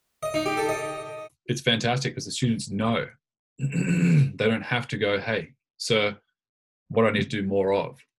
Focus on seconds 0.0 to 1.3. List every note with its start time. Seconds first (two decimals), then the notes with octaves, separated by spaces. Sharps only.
0.23 D#5
0.34 D#4
0.46 G4
0.57 A4
0.69 D#5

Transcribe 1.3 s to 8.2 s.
it's fantastic because the students know they don't have to go hey sir what do i need to do more of